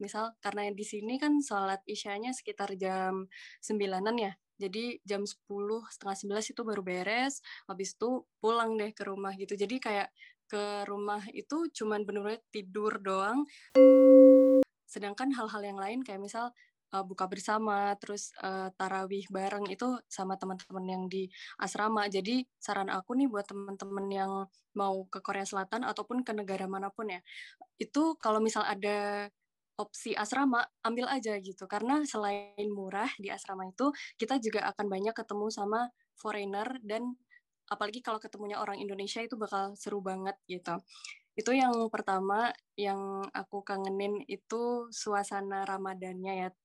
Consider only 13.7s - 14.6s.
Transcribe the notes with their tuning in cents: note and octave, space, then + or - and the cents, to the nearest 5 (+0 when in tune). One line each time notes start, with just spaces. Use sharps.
C#4 +5 C5 -10